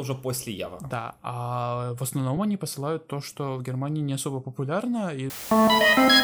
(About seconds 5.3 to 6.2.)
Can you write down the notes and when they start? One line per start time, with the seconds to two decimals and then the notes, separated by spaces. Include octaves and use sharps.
5.51 A3
5.70 B5
5.81 D#5
5.97 C4
6.10 G#6